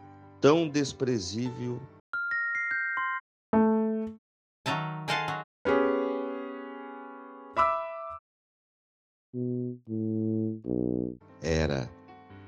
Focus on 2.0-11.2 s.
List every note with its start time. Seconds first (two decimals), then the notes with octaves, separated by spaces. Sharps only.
2.13 F6
2.31 A#6
2.55 C7
2.71 G6
2.97 C6
3.53 A3
4.66 D#3 F#3 D#4 E5 A5
5.08 G#4 C5 D#5 F5 F#5 A5
5.28 F#3
5.65 B3 C#4 G4 G#4 B4
7.57 E5 B5 D6 E6
9.34 B2
9.88 A2
10.66 B1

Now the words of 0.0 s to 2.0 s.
Tão desprezível